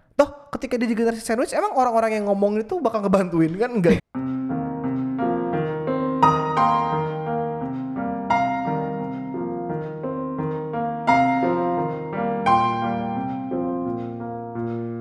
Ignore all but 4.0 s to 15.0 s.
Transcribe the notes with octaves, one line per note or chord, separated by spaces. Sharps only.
C3
D#3 A#3
C3
F3 A#3
D#3
C4
D#3 A#5 D#6
A#3 G5 C6
D#3
A#3
C3
G3 A#3
C3 F5 A#5
D#3 G3
C3
F3 A#3
D#3
C4
D#3
A#3
C3 F5 A#5
F3 C4
D#3
G3 A#3
A#2 G5 C6
G3 A#3
C3
F3 C4
A#2
A#3
A#2